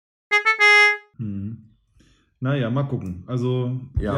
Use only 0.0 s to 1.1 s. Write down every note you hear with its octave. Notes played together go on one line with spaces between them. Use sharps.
G#4
A4
G#4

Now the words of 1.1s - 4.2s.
Mhm. Naja, mal gucken. Also, Ja,